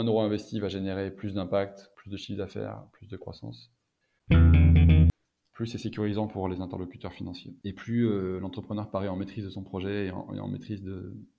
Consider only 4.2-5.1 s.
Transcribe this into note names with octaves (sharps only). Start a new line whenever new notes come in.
E2 C#3 E3
D3
D3
D#3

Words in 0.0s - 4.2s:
euro investi va générer plus d'impact, plus de chiffre d'affaires, plus de croissance